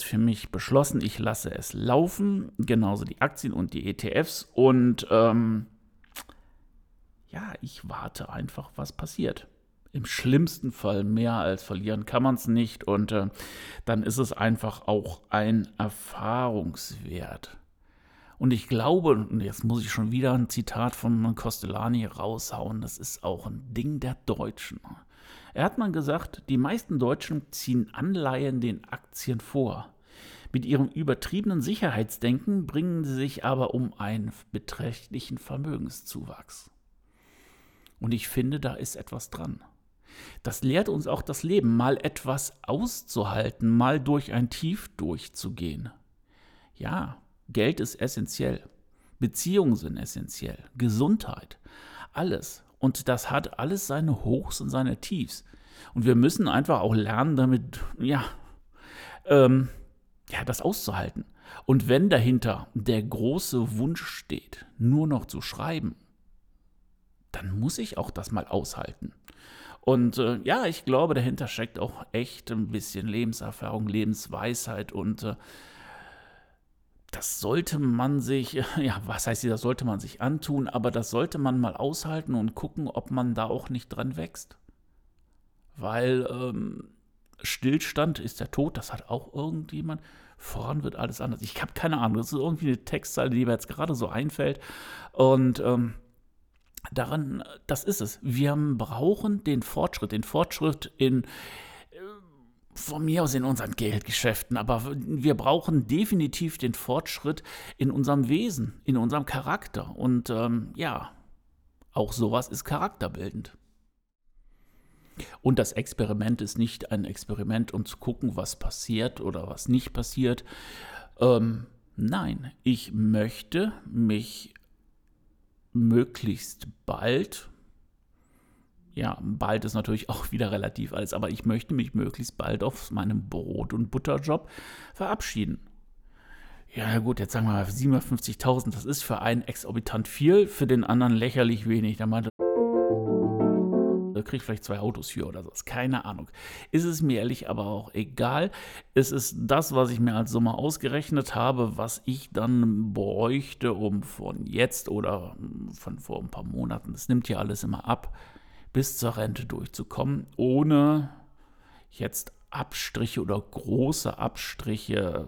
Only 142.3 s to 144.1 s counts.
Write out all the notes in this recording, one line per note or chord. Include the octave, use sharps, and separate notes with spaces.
F4 A4 C5
A#3
F4 A4 C5
A2
F#3 A3 D#4 A4
A2
F#3 A3 D#4 A4
F#3
A3 C4 F#4
F#3